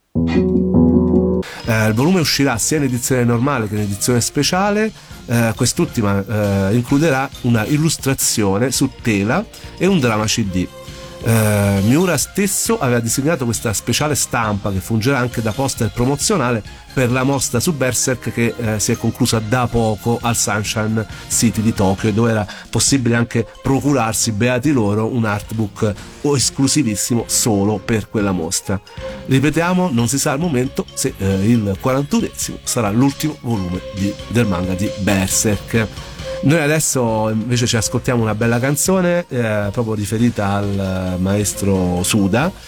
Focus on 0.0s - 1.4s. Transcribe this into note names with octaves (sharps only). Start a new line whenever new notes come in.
E2
F#3
F#3
E2
F#3
F#3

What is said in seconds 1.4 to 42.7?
il volume uscirà sia in edizione normale che in edizione speciale. Uh, quest'ultima uh, includerà una illustrazione su tela e un drama CD eh, Miura stesso aveva disegnato questa speciale stampa che fungerà anche da poster promozionale per la mostra su Berserk che eh, si è conclusa da poco al Sunshine City di Tokyo dove era possibile anche procurarsi, beati loro, un artbook esclusivissimo solo per quella mostra. Ripetiamo, non si sa al momento se eh, il 41esimo sarà l'ultimo volume di, del manga di Berserk. Noi adesso invece ci ascoltiamo una bella canzone eh, proprio riferita al maestro Suda,